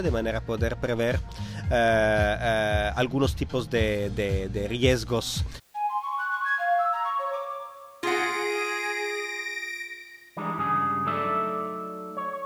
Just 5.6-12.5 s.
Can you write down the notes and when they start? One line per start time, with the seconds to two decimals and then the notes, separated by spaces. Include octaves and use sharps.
5.74 G#5
5.89 C6
6.02 C#6
6.18 F#6
6.30 C#6
6.44 G#6
6.59 F5
6.78 E6
6.92 A#5
7.04 C#6
7.19 C#5
7.33 D6
8.03 F4 G#4 F#5 A#6 D7
10.37 E3 G3 G#3 D4 D#4
10.58 G2 C#3 G#4
11.05 F#3 A3 D#4 A4 D5 E5
12.17 C#5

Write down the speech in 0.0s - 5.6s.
de manera a poder prever eh, eh, algunos tipos de, riesgos